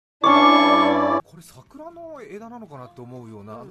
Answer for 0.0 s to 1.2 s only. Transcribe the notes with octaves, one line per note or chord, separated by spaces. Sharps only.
G2 C#4 D4 E4 C#5 D5 C#6 D6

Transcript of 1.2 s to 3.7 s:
これ桜の枝なのかなと思うような、うん。